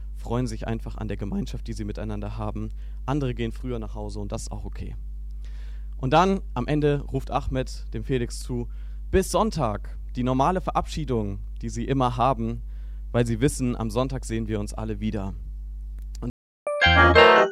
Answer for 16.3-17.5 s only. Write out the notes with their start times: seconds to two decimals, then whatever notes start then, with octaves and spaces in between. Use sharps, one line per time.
16.67 D5
16.82 E2 C5 F5 G5 G#6
16.96 F2 A#3 C#4 D#5
17.15 E3 F#3 A3 A#4 C5 D#5 A#5
17.36 G4 F#6